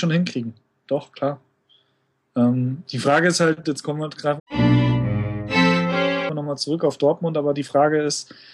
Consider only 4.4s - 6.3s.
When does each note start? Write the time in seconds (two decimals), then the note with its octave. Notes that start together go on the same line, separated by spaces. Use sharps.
4.53 B1 A#2 D4 B5
4.99 G#2
5.51 F3 C4 A4 E6 B6
5.88 C#4 G4 C5